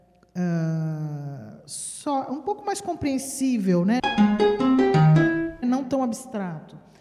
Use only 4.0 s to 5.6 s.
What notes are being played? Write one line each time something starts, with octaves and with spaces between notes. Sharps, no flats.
G#5
G#3
G#4
C4
G4
D#3
E4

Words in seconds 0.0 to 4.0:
uh, só, um pouco mais compreensível, né?